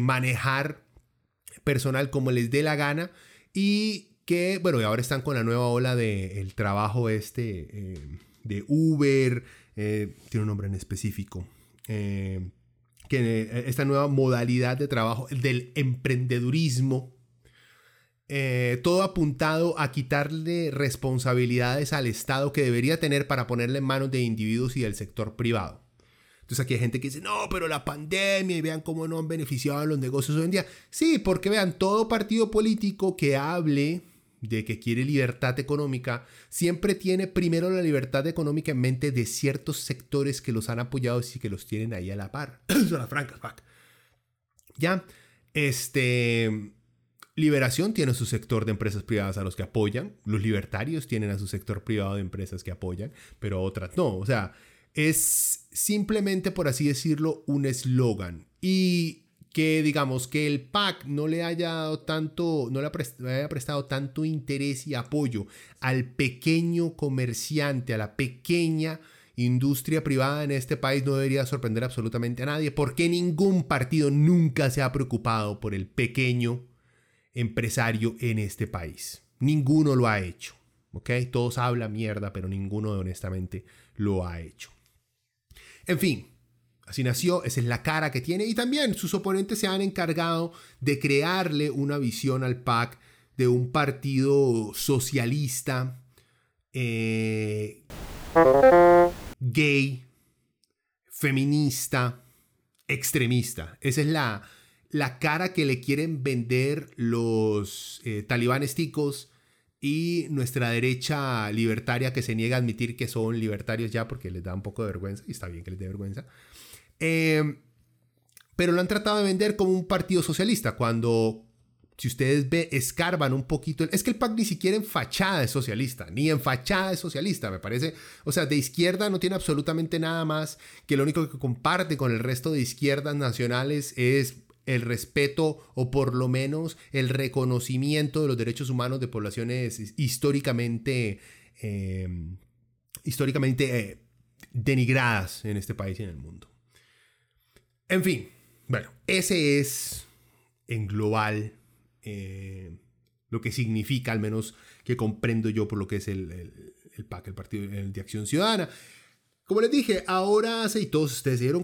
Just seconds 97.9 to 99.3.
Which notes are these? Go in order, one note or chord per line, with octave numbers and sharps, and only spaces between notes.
E3
C3
C#3
C4
F3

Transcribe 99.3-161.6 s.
gay, feminista, extremista. Esa es la, la cara que le quieren vender los eh, talibanes ticos y nuestra derecha libertaria que se niega a admitir que son libertarios ya porque les da un poco de vergüenza, y está bien que les dé vergüenza. Em, pero lo han tratado de vender como un partido socialista, cuando si ustedes ve, escarban un poquito, es que el PAC ni siquiera en fachada es socialista, ni en fachada es socialista, me parece. O sea, de izquierda no tiene absolutamente nada más que lo único que comparte con el resto de izquierdas nacionales es el respeto o por lo menos el reconocimiento de los derechos humanos de poblaciones históricamente, em, históricamente eh, denigradas en este país y en el mundo. En fin, bueno, ese es en global eh, lo que significa, al menos que comprendo yo por lo que es el, el, el PAC, el Partido de Acción Ciudadana. Como les dije, ahora hace, y todos ustedes se dieron